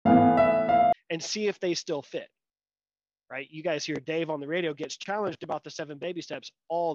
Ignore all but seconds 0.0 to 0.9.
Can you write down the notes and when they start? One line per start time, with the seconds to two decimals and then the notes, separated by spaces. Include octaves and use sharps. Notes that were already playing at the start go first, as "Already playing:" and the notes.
0.05 A2 E3 B3 F5
0.37 E5
0.69 F5